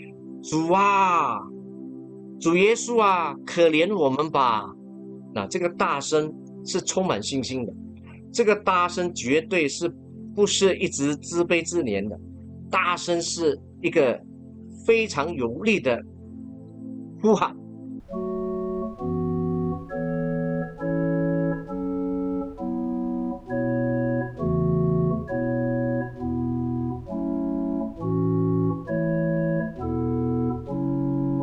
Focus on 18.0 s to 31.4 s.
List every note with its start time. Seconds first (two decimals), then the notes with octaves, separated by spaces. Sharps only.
18.10 F#3 A3 F#4
18.99 F#2 E3 B3 F#4
19.90 E3 B3 A4 C#5
20.79 E3 C#4 E4 A4 C#5
21.69 F#3 C#4 A4
22.58 F#3 B3 E4
23.48 B2 B3 E4 C#5
24.39 E2 C#3 E3 A3 F#4
25.28 B2 B3 E4 C#5
26.18 E2 B2 B3 E4
27.08 F#3 A3 C#4 E4
27.98 A2 E3 C#4 F#4
28.87 E3 A3 E4 C#5
29.78 E2 B2 B3 E4 A4
30.67 C#3 F#3 C#4 E4